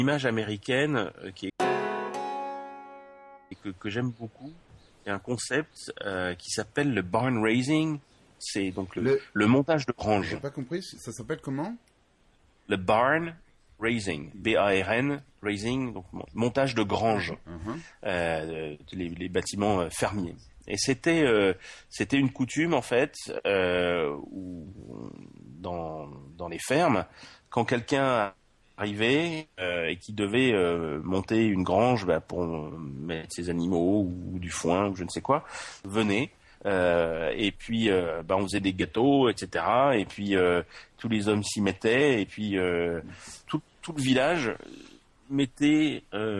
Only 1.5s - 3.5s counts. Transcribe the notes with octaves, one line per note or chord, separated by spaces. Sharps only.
C#3 G#3 A3 B3 C4 F#4
C#4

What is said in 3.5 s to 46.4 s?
est, que, que j'aime beaucoup. Il y a un concept qui s'appelle le barn raising. C'est donc le, le, le, montage de grange. J'ai pas compris. Ça s'appelle comment? Le barn raising, B-A-R-N, raising, donc montage de granges, -huh. euh, les, les, bâtiments euh, fermiers. Et c'était euh, c'était une coutume en fait euh, où dans dans les fermes, quand quelqu'un arrivait euh, et qui devait euh, monter une grange bah, pour mettre ses animaux ou du foin ou je ne sais quoi, venait euh, et puis, euh, bah, on faisait des gâteaux, etc. Et puis, euh, tous les hommes s'y mettaient. Et puis, tout, le village mettait